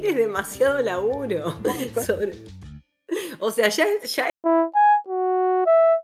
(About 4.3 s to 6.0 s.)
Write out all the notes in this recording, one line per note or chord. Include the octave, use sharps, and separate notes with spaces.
E4
G#5
F#4
E5